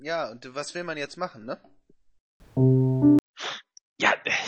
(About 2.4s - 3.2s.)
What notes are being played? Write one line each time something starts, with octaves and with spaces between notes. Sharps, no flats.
C3
D4